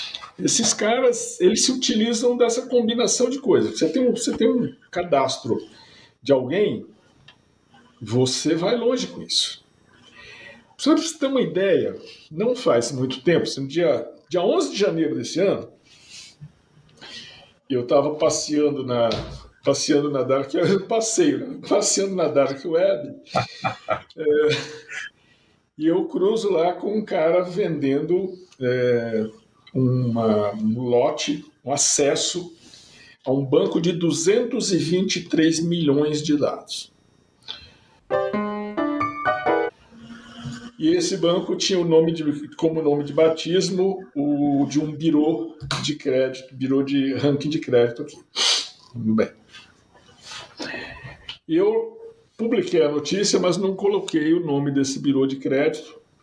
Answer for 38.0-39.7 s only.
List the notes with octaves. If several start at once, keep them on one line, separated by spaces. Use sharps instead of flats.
G4 C5 D5
G#3
D4 E4
D6 C#7
D#5 F#5 D6 F#6
E4 G#4 A#4 B4 D5 F#5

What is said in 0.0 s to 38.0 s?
esses caras eles se utilizam dessa combinação de coisas. Você tem um, você tem um cadastro de alguém, você vai longe com isso. Só para você ter uma ideia, não faz muito tempo, no dia, dia 11 de janeiro desse ano, eu estava passeando na passeando na dark passeio, né? passeando na dark web, é, e eu cruzo lá com um cara vendendo é, uma, um lote, um acesso a um banco de 223 milhões de dados.